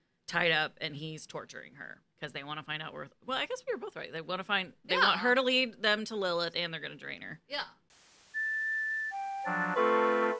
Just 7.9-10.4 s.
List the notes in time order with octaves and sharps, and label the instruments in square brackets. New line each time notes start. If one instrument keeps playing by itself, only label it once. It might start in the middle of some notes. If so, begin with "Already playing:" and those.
[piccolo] A6
[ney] G5
[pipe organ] F3 F#3 D4 [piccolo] A6
[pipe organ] A3 C4 F4 [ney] A4 [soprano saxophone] B4 [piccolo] C#6